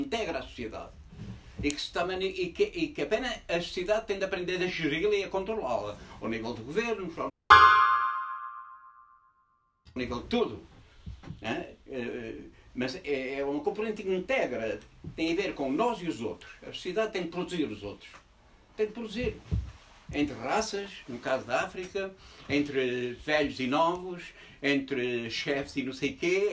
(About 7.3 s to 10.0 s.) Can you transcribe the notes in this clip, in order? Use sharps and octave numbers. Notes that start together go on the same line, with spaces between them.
C6 D6 D#6 F6 F#6 G#6